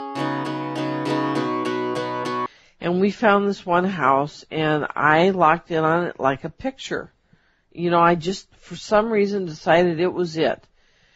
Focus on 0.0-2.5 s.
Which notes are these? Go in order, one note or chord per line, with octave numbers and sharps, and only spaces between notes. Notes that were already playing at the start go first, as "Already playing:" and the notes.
Already playing: C#4 G#4
C#3 F#3 B3 D#4
C#3 F#3 B3 D#4
C#3 F#3 B3 D#4
C#3 F#3 B3 D#4
B2 F#3 B3 F#4
B2 F#3 B3 F#4
B2 F#3 B3 F#4
B2 F#3 B3 F#4